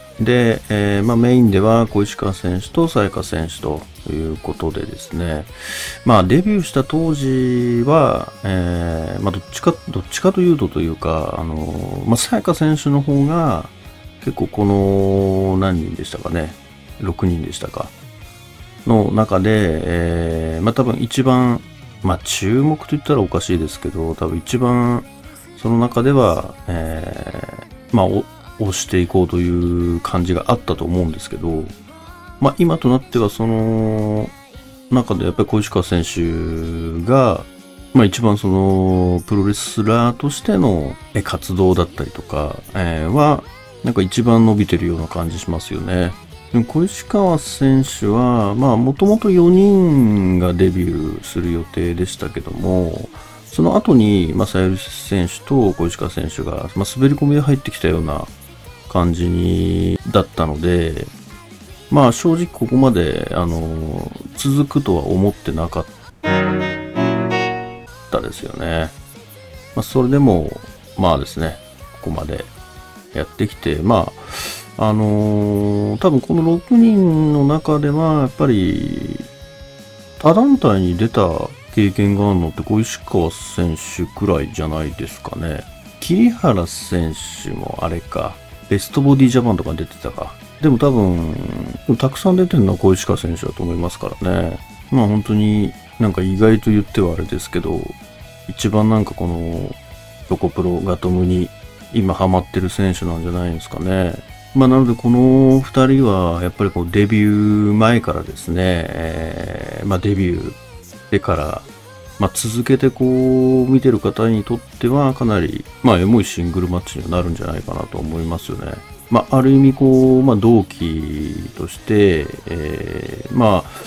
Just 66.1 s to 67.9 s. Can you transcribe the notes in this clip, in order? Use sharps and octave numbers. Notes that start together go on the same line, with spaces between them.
F#2 D#3 F#3 D#4
D#4
A#2 F#3 C#4 E4
F#4 A#4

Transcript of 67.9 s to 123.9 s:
たですよね。まあそれでも、まあですね、ここまでやってきて、まあ、あのー、多分この6人の中では、やっぱり、他団体に出た経験があるのって小石川選手くらいじゃないですかね。桐原選手もあれか、ベストボディジャパンとか出てたか。でも多分、たくさん出てるのは小石川選手だと思いますからね。まあ本当になんか意外と言ってはあれですけど、一番なんかこの、ロコプロガトムに今ハマってる選手なんじゃないんですかね。まあなのでこの二人はやっぱりこうデビュー前からですね、えー、まあデビューしてから、まあ続けてこう見てる方にとってはかなり、まあエモいシングルマッチにはなるんじゃないかなと思いますよね。まあ、ある意味こう、まあ、同期として、えー、まあ、